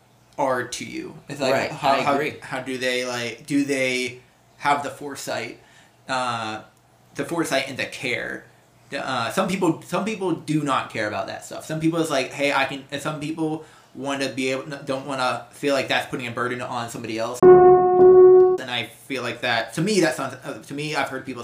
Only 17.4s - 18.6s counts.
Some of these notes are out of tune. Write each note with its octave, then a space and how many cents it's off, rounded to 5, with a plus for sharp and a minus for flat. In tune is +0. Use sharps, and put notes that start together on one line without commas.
F#4 -30
F#4 -5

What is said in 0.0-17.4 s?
are to you. It's like Right, how, I how agree. how do they like do they have the foresight, uh, the foresight and the care. Uh, some people some people do not care about that stuff. Some people is like, hey, I can. Some people want to be able don't want to feel like that's putting a burden on somebody else.